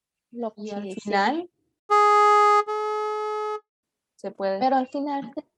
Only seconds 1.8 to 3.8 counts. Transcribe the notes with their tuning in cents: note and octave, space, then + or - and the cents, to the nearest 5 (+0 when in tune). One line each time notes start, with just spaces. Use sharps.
G#4 +5
G#4 +40